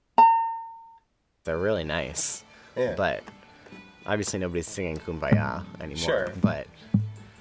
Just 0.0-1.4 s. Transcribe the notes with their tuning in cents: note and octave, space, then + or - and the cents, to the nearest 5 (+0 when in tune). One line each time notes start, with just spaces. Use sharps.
A#5 -40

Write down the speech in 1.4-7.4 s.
They're really nice, Yeah. but obviously nobody's singing kumbaya anymore. Sure. but